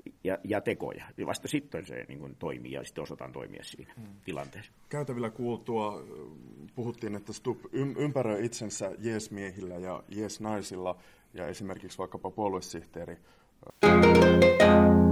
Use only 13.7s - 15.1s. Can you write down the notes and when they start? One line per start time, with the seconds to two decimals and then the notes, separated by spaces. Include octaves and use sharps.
13.83 F2 F3 G#3 G#4
14.03 A#4
14.15 A#4
14.22 C5
14.42 C5
14.60 F2 F3 G#3 D#5